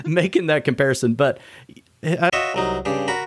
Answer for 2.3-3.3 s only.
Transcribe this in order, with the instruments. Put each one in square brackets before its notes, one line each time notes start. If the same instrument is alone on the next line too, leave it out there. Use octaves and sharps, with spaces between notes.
[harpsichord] F4 F#4 C#5 D#5 E5
C2 F#3 D#4
G2 C#3 G4
F#4 A#4 B5